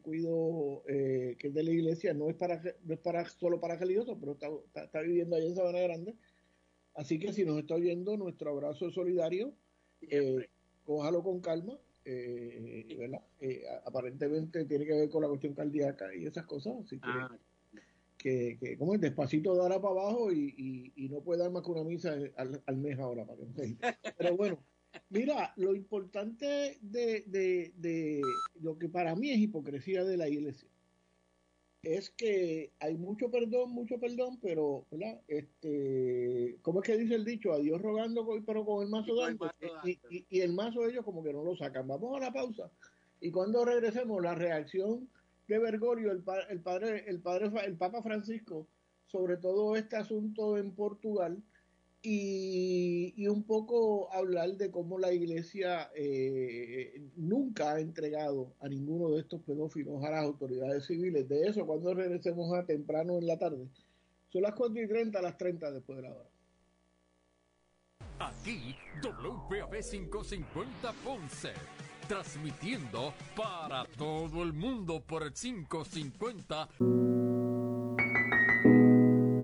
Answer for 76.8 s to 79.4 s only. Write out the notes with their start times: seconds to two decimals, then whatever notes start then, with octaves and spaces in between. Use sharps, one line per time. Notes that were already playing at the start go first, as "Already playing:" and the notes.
Already playing: A#2 F#3 B3
77.99 C#7
78.15 B6
78.32 A#6
78.49 B6
78.65 B2 G#3 B3 D#4